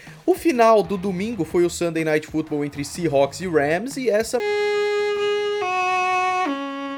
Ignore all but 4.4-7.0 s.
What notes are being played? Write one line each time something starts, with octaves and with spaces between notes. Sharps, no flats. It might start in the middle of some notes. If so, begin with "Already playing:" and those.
Already playing: G#4
G#4
F#4
C#4